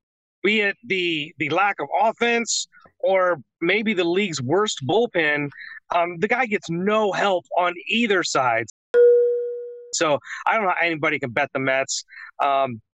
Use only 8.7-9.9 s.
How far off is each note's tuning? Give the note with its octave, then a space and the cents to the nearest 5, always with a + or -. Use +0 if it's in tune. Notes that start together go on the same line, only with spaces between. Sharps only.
B4 -45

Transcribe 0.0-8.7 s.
be it the the lack of offense or maybe the league's worst bullpen, um, the guy gets no help on either side.